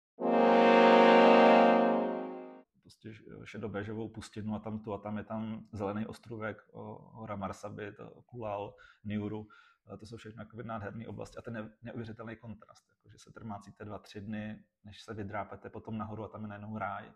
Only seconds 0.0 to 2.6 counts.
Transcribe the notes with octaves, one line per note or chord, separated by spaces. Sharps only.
F#3 G#3 A#3 C4 D#4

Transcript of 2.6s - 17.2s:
prostě šedobéžovou pustinu a tam tu a tam je tam zelený ostrůvek, hora Marsabit, Kulal, Niuru. To jsou všechno jako nádherné oblasti a ten neuvěřitelný kontrast, jako, že se trmácíte dva, tři dny, než se vydrápete potom nahoru a tam je najednou ráj.